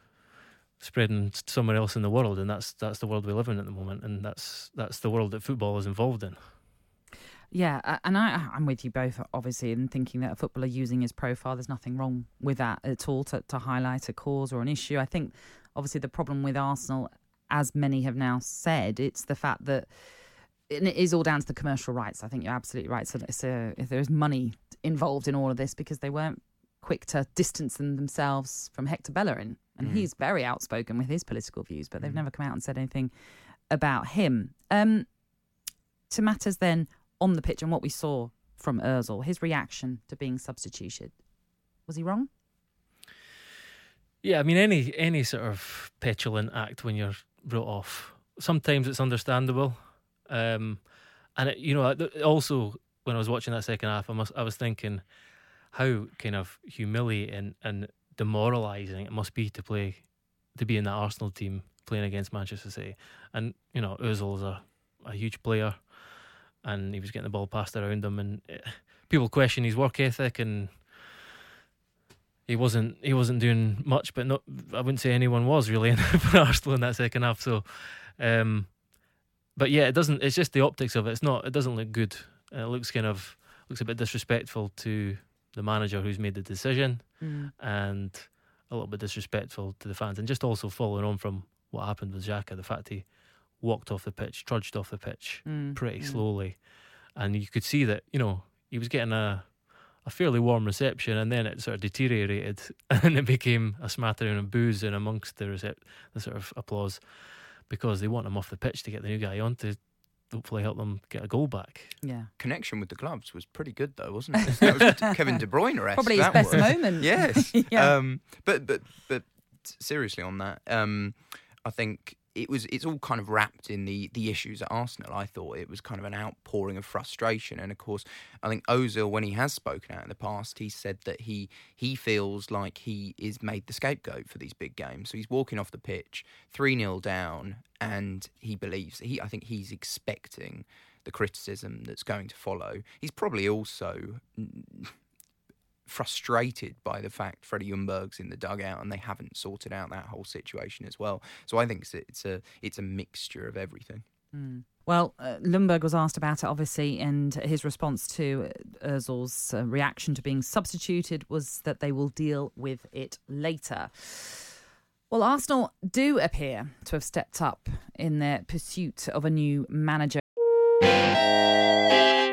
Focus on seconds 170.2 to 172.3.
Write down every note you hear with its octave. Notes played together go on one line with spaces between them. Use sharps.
A#4
G2 C4 F4 B4 G5
G#2 E5 A#5
C4 G4 G#5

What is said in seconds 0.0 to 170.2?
spreading somewhere else in the world, and that's that's the world we live in at the moment, and that's that's the world that football is involved in. Yeah, and I, I'm with you both, obviously, in thinking that a footballer using his profile, there's nothing wrong with that at all to, to highlight a cause or an issue. I think, obviously, the problem with Arsenal, as many have now said, it's the fact that and it is all down to the commercial rights. I think you're absolutely right. So, so if there is money involved in all of this, because they weren't quick to distance them themselves from Hector Bellerin, and Mm. he's very outspoken with his political views, but they've never come out and said anything about him. Um, to matters then on the pitch and what we saw from Özil, his reaction to being substituted, was he wrong? Yeah, I mean any any sort of petulant act when you're wrote off. Sometimes it's understandable, um, and it, you know also when I was watching that second half, I must I was thinking how kind of humiliating and demoralising it must be to play to be in that Arsenal team playing against Manchester City, and you know Özil's a a huge player, and he was getting the ball passed around him, and eh, people question his work ethic and he wasn't he wasn't doing much, but not I wouldn't say anyone was really for Arsenal in that second half. So, um, but yeah, it doesn't. It's just the optics of it. It's not. It doesn't look good. It looks kind of looks a bit disrespectful to the manager who's made the decision, and a little bit disrespectful to the fans, and just also following on from what happened with Xhaka, the fact he walked off the pitch, trudged off the pitch Mm, pretty slowly, and you could see that you know he was getting a a fairly warm reception, and then it sort of deteriorated, and it became a smattering of boos in amongst the recep- the sort of applause because they want him off the pitch to get the new guy on to hopefully help them get a goal back. Yeah. Connection with the gloves was pretty good though, wasn't it? That was Kevin De Bruyne Probably his best moment. Yes. Yeah. Um, but but but seriously on that, um, I think it was it's all kind of wrapped in the the issues at Arsenal. I thought it was kind of an outpouring of frustration, and of course, I think Ozil, when he has spoken out in the past, he said that he he feels like he is made the scapegoat for these big games. So he's walking off the pitch, three 0 down, and he believes he. I think he's expecting the criticism that's going to follow. He's probably also frustrated by the fact Freddie Ljungberg's in the dugout and they haven't sorted out that whole situation as well. So I think it's a it's a, mixture of everything. Well, uh, Ljungberg was asked about it, obviously, and his response to uh, Ozil's uh, reaction to being substituted was that they will deal with it later. Well, Arsenal do appear to have stepped up in their pursuit of a new manager,